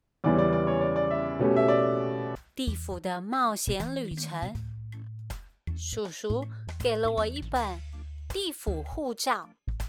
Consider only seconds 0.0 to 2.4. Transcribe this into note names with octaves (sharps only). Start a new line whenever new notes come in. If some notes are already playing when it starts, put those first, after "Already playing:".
E2 C#3 E3 G3 C#4 D5
D5
D5
C#5
D5
D5
E5
B2 A3 C#4 G4
E5
D5